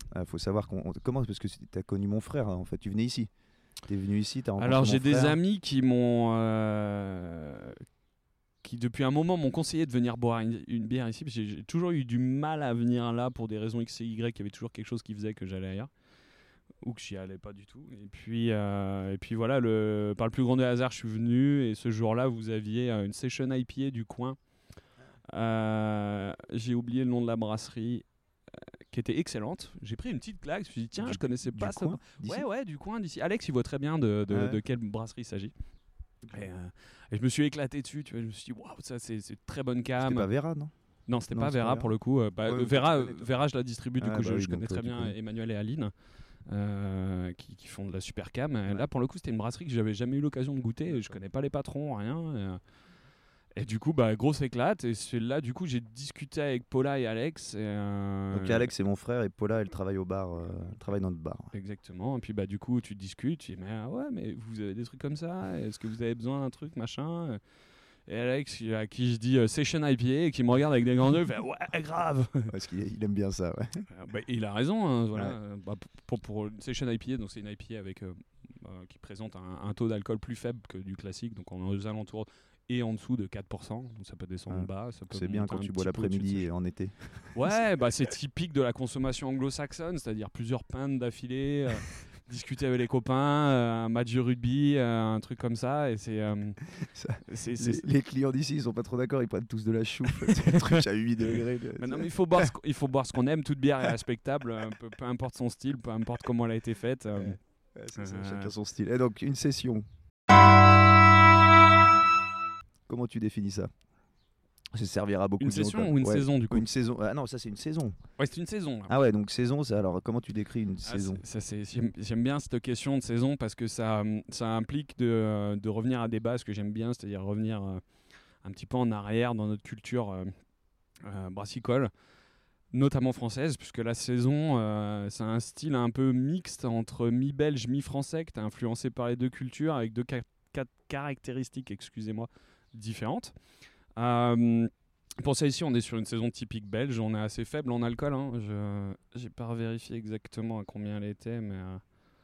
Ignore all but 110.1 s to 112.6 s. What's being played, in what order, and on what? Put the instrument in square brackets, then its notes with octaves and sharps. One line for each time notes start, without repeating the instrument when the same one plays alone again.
[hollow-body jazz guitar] G2 [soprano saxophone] E4 [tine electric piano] F#5 B5 C6 [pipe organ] E6